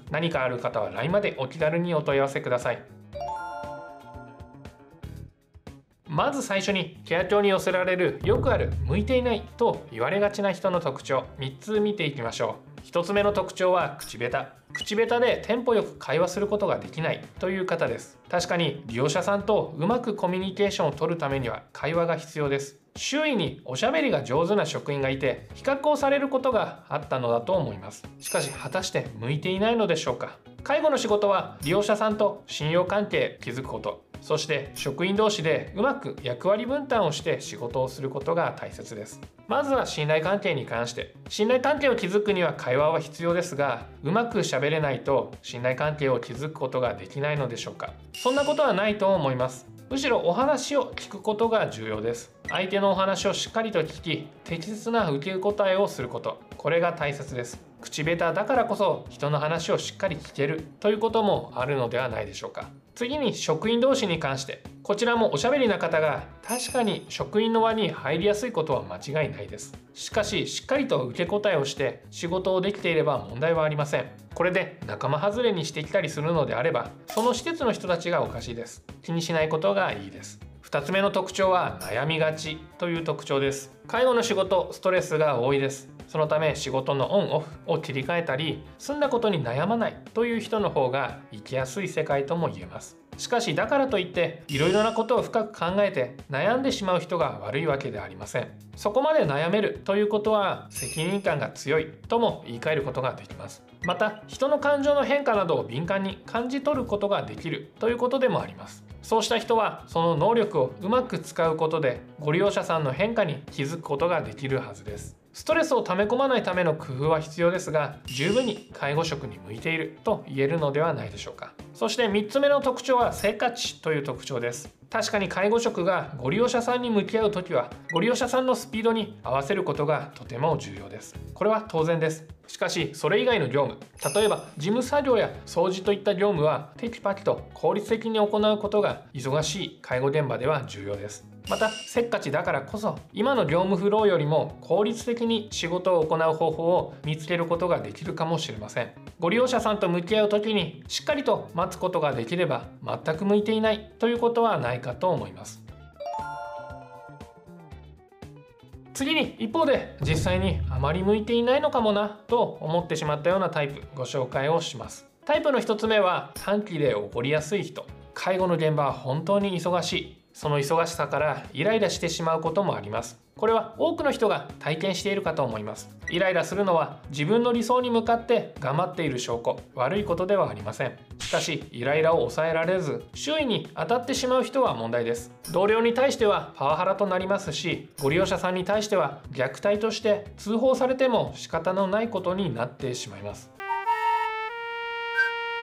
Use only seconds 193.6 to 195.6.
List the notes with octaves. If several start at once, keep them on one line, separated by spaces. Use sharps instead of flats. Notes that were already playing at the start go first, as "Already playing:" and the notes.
Already playing: G4
A#5
A4 A#5
A#4
G6